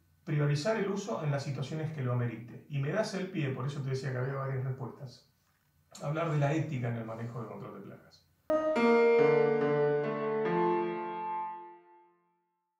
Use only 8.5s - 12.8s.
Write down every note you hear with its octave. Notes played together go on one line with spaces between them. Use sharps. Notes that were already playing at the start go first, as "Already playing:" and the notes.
Already playing: D#4
A#3
D3
D3
A3
F3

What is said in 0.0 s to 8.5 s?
priorizar el uso en las situaciones que lo amerite. Y me das el pie, por eso te decía que había varias respuestas, hablar de la ética en el manejo de control de plagas.